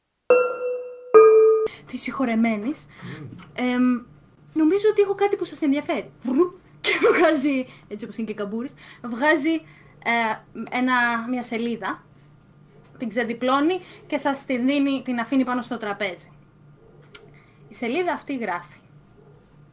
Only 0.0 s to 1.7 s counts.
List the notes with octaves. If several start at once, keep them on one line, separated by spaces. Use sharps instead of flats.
B4
A4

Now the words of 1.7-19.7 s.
της συγχωρεμένης. Ε, νομίζω ότι έχω κάτι που σας ενδιαφέρει. Βρου, Και βγάζει, έτσι όπως είναι και καμπούρης, βγάζει ε, ένα, μια σελίδα, την ξεδιπλώνει και σας την δίνει, την αφήνει πάνω στο τραπέζι. Η σελίδα αυτή γράφει